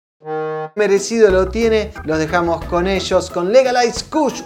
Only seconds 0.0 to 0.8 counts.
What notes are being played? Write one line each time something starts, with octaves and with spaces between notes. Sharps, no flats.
D#3